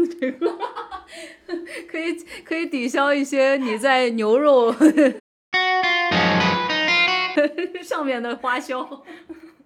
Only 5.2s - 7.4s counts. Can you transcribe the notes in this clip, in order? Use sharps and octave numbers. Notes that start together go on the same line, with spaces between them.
F#4
F4
F#2 F3 G#3 C#4 D#4
B4
D#4
F4
F#4